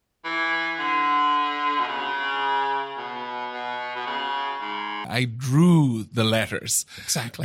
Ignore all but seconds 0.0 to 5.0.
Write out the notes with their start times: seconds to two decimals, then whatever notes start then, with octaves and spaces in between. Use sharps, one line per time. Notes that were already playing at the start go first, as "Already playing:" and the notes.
0.25 E3
0.79 D3
1.80 B2
1.88 C#3
2.98 B2
3.52 B2
3.96 B2
4.07 C#3
4.61 G#2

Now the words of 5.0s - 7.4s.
I drew the letters. Exactly.